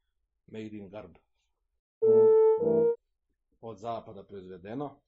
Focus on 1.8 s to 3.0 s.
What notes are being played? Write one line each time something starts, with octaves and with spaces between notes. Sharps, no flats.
A#2 A3 A4
G2 E3 A3 A#4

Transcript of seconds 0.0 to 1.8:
Made in Garb.